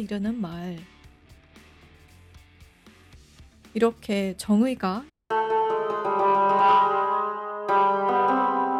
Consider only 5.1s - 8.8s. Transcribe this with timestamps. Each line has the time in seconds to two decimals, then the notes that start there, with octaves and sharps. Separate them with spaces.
5.30 A3
5.50 A3
5.70 G#3
5.90 G#3
6.05 G3
6.19 G3
6.34 G3
6.49 G#3
6.59 G3
6.68 G#3
7.68 G3
8.08 B3
8.28 C4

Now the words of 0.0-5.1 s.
이르는 말. 이렇게 정의가